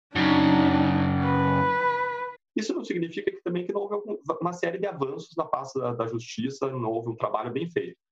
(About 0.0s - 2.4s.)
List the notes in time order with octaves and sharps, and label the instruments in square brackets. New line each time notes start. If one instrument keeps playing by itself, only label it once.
[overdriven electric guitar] F#2 C#3 [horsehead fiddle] D4 D#4
[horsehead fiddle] B4